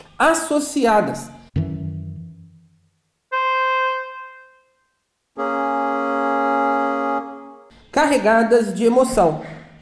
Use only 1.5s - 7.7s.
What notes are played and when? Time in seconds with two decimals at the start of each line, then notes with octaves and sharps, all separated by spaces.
1.56 F#2 D#3 E3
3.32 C5
5.38 A#3 C#4 G#4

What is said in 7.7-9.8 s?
carregadas de emoção.